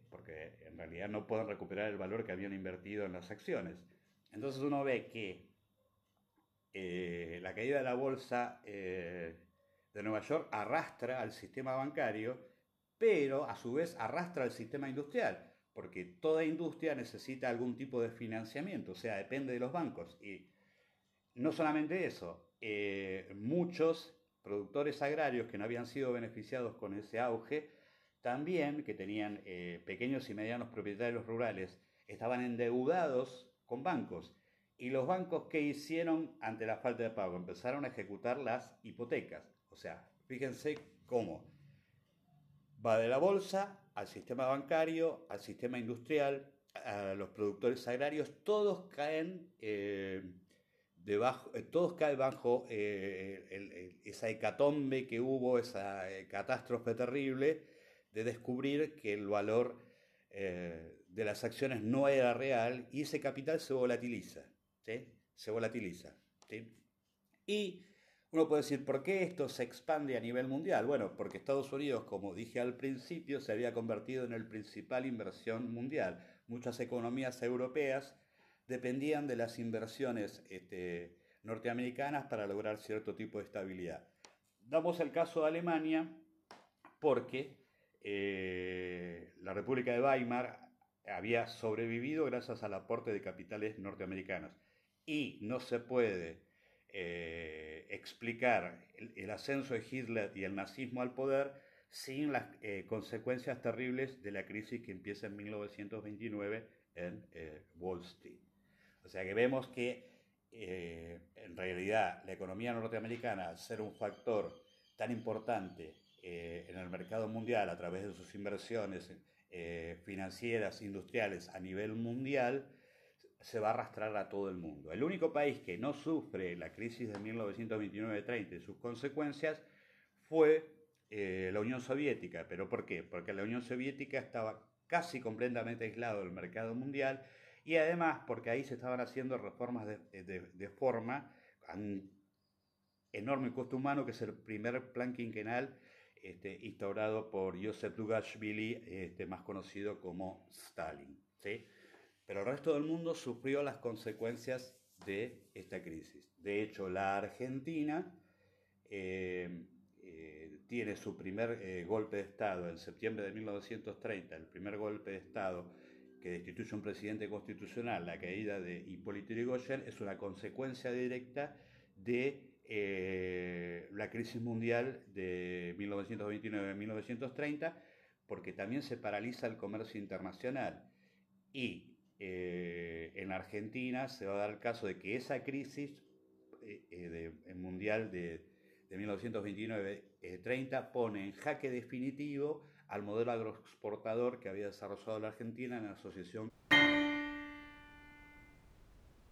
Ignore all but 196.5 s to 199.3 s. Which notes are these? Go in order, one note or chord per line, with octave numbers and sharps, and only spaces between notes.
D4 A#6 C7 G7